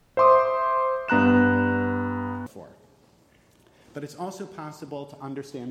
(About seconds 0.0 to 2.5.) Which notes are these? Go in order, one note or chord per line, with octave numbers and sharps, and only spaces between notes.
C5 E5 C6 D6 D#6
G2 B3 A#5 F#6 E7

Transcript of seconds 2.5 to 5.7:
for. But it's also possible to understand